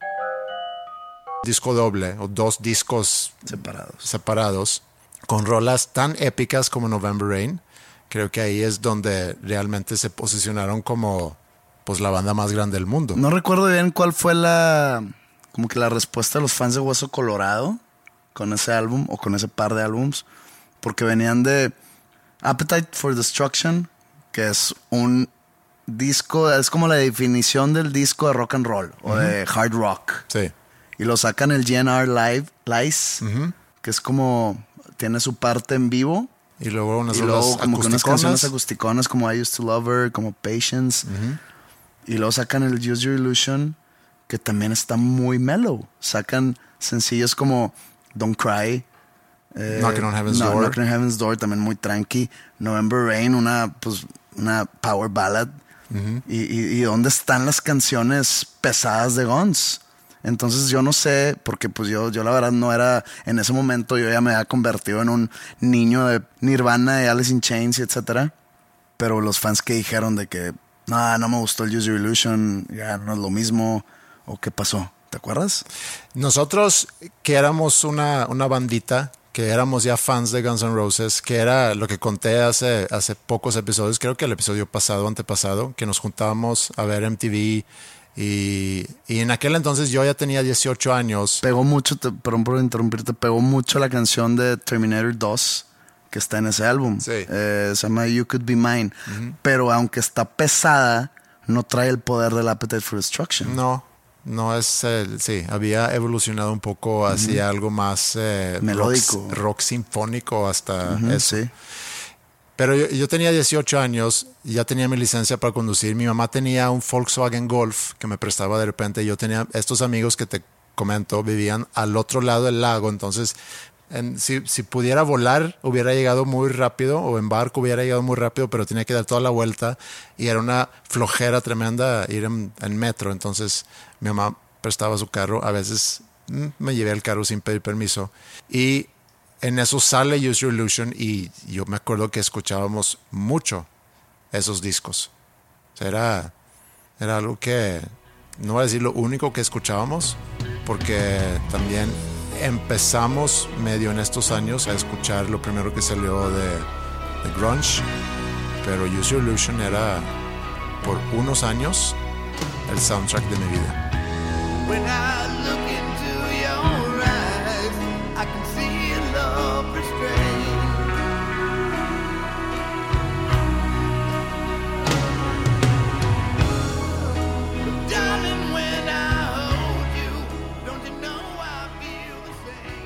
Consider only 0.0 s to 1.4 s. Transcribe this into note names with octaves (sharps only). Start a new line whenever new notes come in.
D5 F#5 G5 G#6
C5 D#5 D#6 E6 F#6
F5 D#6 F#7
D#6
B4 G5 C#6